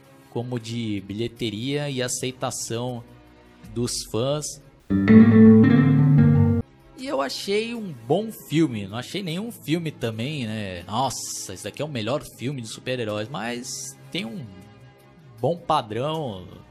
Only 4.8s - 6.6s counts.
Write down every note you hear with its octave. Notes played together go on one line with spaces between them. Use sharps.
G2
A2 A3
A#3
A2
A3
A2
D3 C4
A#3
D3 C4
D3
G2 A#3
G2